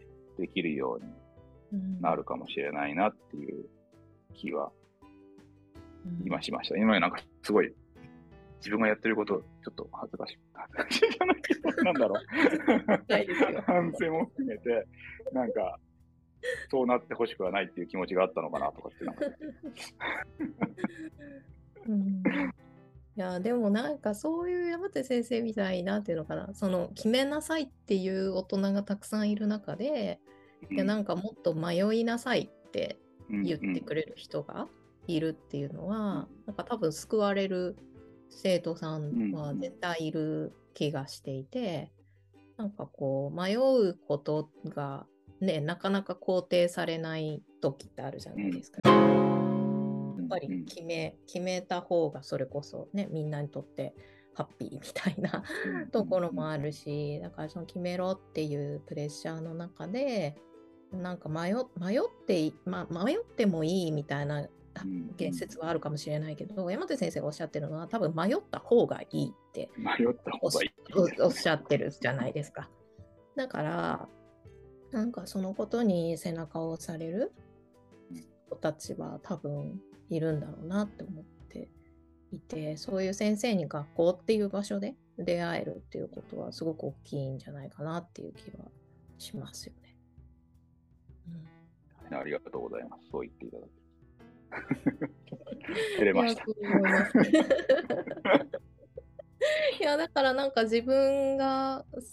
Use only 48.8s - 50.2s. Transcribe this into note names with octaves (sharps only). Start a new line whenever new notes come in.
C#3 G#3 E4 F#4 C5 C6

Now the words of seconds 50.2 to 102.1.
やっぱり決め決めた方がそれこそねみんなにとってハッピーみたいなところもあるしだからその決めろっていうプレッシャーの中でなんか迷迷って、ま迷ってもいいみたいな言説はあるかもしれないけど、山手先生がおっしゃってるのは多分迷った方がいいって迷った方がいいおっしゃってるじゃないですか。だからなんかそのことに背中を押される子たちは多分いるんだろうなって思っていてそういう先生に学校っていう場所で出会えるっていうことはすごく大きいんじゃないかなっていう気はしますよね。うん、ありがとうございます。そう言っていただき照れました。いやだからなんか自分が